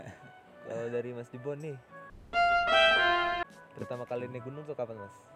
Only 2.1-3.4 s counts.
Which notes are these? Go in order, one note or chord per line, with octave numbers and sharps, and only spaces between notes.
F5
E5 G5
F4